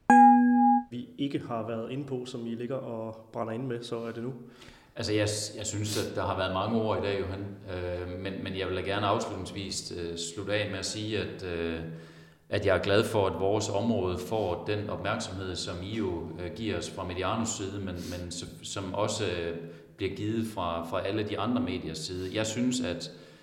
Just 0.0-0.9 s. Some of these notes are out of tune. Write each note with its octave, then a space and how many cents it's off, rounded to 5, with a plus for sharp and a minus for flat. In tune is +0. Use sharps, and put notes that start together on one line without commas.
B3 -15 G#5 -25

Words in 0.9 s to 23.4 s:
vi ikke har været inde på, som I ligger og brænder ind med, så er det nu. Altså jeg, jeg synes, at der har været mange ord i dag, Johan. Øh, men, men jeg vil da gerne afslutningsvis øh, slutte af med at sige, at, øh, at jeg er glad for, at vores område får den opmærksomhed, som I jo øh, giver os fra Medianos side, men, men som også øh, bliver givet fra, fra alle de andre mediers side. Jeg synes, at,